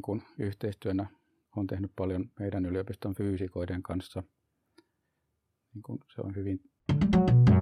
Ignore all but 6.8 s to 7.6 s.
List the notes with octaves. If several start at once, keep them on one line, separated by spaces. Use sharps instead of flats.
D3
G3
F#3
B2
F#2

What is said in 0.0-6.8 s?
kuin yhteistyönä on tehnyt paljon meidän yliopiston fyysikoiden kanssa. Niin kuin se on hyvin